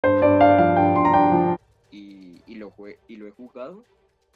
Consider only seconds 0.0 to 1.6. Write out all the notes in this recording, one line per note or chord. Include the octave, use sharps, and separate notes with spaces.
G2 C5
G2 D5
D4 F5
F3 F5
G2 G5
G2 C6
A#5
D4 G5
F3